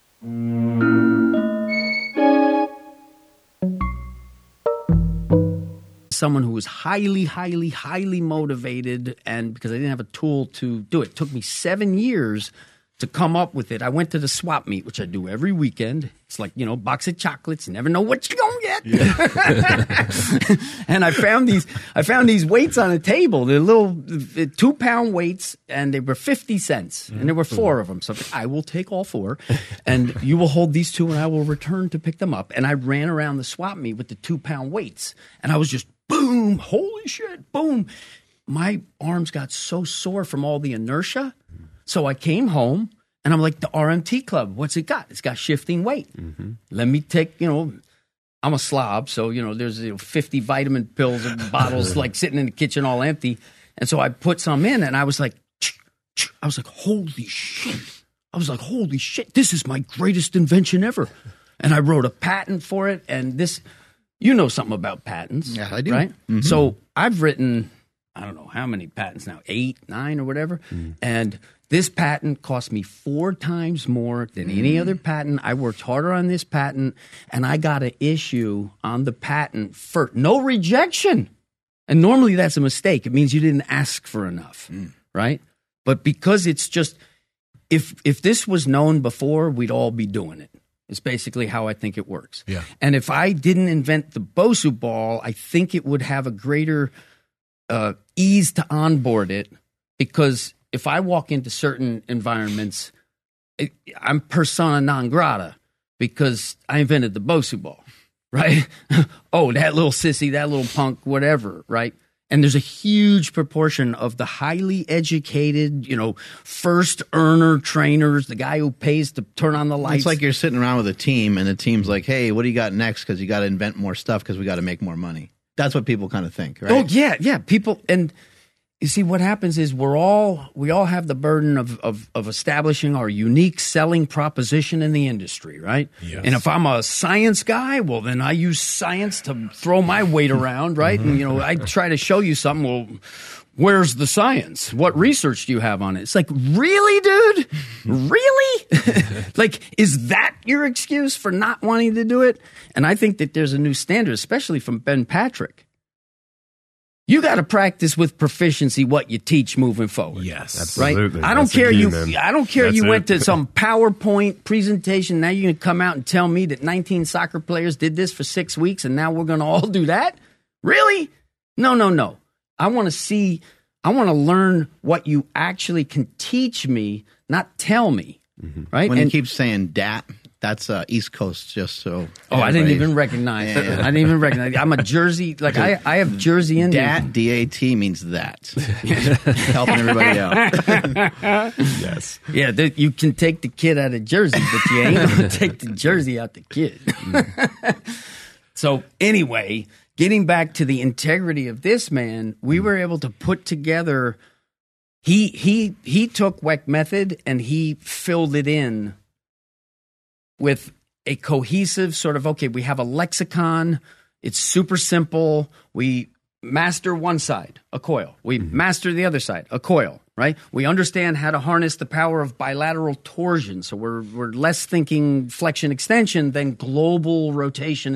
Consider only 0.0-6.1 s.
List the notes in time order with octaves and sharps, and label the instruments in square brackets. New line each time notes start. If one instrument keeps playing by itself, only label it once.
[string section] A#2
[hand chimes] C#4 E4 F6
A3 D#5
[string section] C#7
[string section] C#4 G#5 [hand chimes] D#4 G#4 D5
[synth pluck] F#3
B1 C#6 C7
A#4 D5 A#5 E6
G#1 F#2 E3
G2 E3 D#4 B4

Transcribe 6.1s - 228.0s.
someone who was highly, highly, highly motivated. And because I didn't have a tool to do it, it took me seven years to come up with it. I went to the swap meet, which I do every weekend. It's like, you know, box of chocolates. You never know what you're going to get. and I found these, I found these weights on a table. They're little uh, two pound weights and they were 50 cents and there were four of them. So I will take all four and you will hold these two and I will return to pick them up. And I ran around the swap meet with the two pound weights and I was just boom, holy shit, boom. My arms got so sore from all the inertia. So I came home and I'm like, the RMT club, what's it got? It's got shifting weight. Mm-hmm. Let me take, you know, I'm a slob, so you know there's you know, 50 vitamin pills and bottles like sitting in the kitchen all empty, and so I put some in, and I was like, I was like, holy shit! I was like, holy shit! This is my greatest invention ever, and I wrote a patent for it, and this, you know something about patents, Yeah, I do. right? Mm-hmm. So I've written, I don't know how many patents now, eight, nine, or whatever, mm. and this patent cost me four times more than any other patent. I worked harder on this patent, and I got an issue on the patent for no rejection. And normally that's a mistake. It means you didn't ask for enough, right? But because it's just if if this was known before, we'd all be doing it. It's basically how I think it works. Yeah. And if I didn't invent the Bosu ball, I think it would have a greater uh, ease to onboard it because if I walk into certain environments, it, I'm persona non grata because I invented the Bosu ball, right? oh, that little sissy, that little punk, whatever, right? And there's a huge proportion of the highly educated, you know, first earner trainers, the guy who pays to turn on the lights. It's like you're sitting around with a team, and the team's like, "Hey, what do you got next? Because you got to invent more stuff because we got to make more money." That's what people kind of think, right? Oh yeah, yeah. People and you see what happens is we're all we all have the burden of of, of establishing our unique selling proposition in the industry, right? Yes. And if I'm a science guy, well then I use science to throw my weight around, right? And you know, I try to show you something. Well, where's the science? What research do you have on it? It's like, really, dude? really? like, is that your excuse for not wanting to do it? And I think that there's a new standard, especially from Ben Patrick. You got to practice with proficiency what you teach moving forward. Yes. Right. I don't That's the care you. man. I don't care That's you it. went to some PowerPoint presentation. Now you're going to come out and tell me that 19 soccer players did this for six weeks, and now we're going to all do that. Really? No, no, no. I want to see. I want to learn what you actually can teach me, not tell me. Mm-hmm. Right. When and you keep saying "dat," That's uh, East Coast, just so. Oh, I didn't even recognize. Yeah. I didn't even recognize. I'm a Jersey. Like I, I have Jersey in Dat, D-A-T means that. Helping everybody out. Yes. Yeah, th- you can take the kid out of Jersey, but you ain't gonna take the Jersey out the kid. so anyway, getting back to the integrity of this man, we were able to put together. He he he took WeckMethod and he filled it in with a cohesive sort of okay. We have a lexicon. It's super simple. We master one side, a coil. We mm-hmm. master the other side, a coil. Right? We understand how to harness the power of bilateral torsion. So we're we're less thinking flexion extension than global rotation